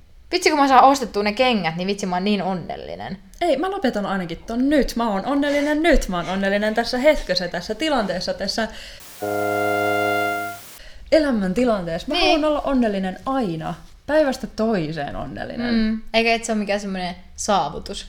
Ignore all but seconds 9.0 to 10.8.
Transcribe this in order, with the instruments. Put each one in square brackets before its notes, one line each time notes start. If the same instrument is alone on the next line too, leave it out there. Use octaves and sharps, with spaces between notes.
[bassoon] G#2 [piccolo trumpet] F5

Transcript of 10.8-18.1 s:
elämän tilanteessa. Mä Niin. haluan olla onnellinen aina. Päivästä toiseen onnellinen. Mm. Eikä et se ole mikään semmoinen saavutus.